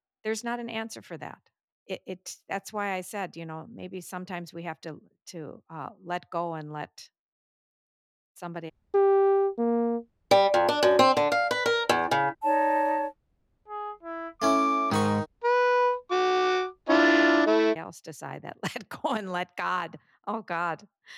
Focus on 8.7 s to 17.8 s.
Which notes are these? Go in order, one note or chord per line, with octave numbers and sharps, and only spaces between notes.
G4
A#3
G3
F2
D4
F#2
C4
D3
F5
B4
A#4
E2
C#3
D#4 C#5 D5 A5
G#4
E4
A3 C#4 E4 D6
G#2 D#3 D#4 B5 C#6
B4
F#4 D6
D4 E4 F4
A3 E4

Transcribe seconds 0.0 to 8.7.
There's not an answer for that. It, it that's why I said, you know, maybe sometimes we have to to uh, let go and let somebody